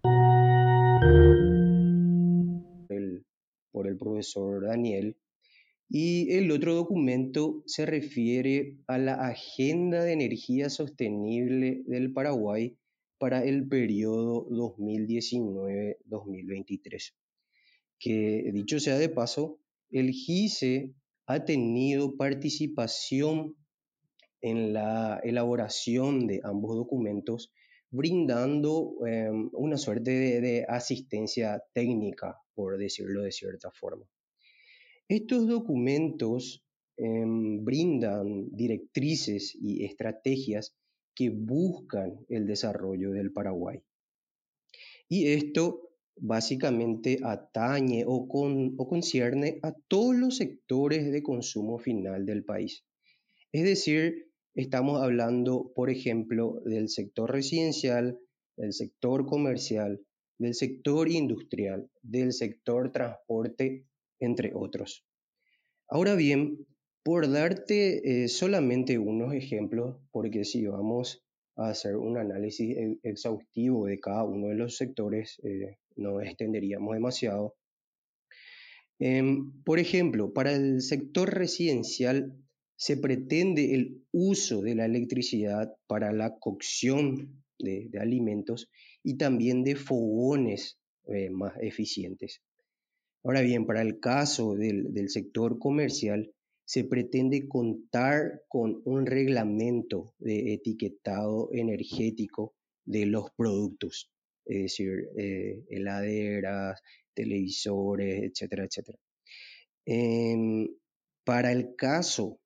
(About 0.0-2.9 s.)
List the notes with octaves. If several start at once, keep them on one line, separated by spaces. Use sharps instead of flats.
B2 F#4 F#5 A#5
D#2 D3 F4 A#4 G6
F3